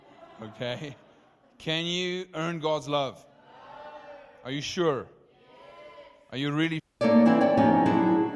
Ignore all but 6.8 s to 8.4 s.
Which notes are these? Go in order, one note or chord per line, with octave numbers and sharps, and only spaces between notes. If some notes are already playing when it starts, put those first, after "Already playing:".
A#3 D#4 A4 C#5 D5
E3 C4 E4 D5
C#5 D5 G5
F3 B3 C#4 D#4 G4
F#3 D4 E4 G#4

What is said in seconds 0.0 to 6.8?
Okay? Can you earn God's love? Are you sure? Are you really